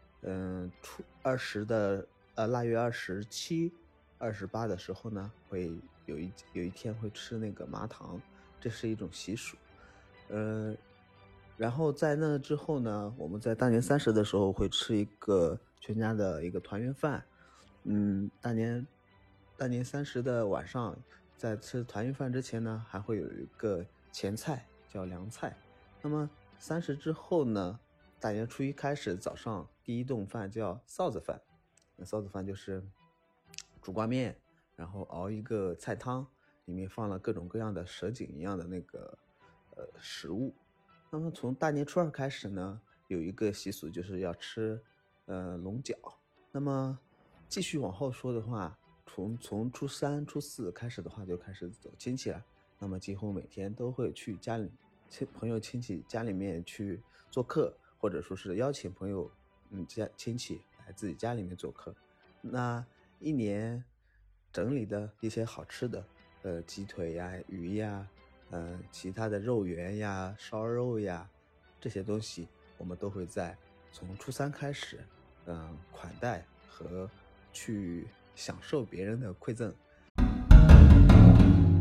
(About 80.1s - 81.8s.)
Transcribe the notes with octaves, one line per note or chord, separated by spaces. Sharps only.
B3
D#3
E1 D2
F#1
D1 F2
F#2 E3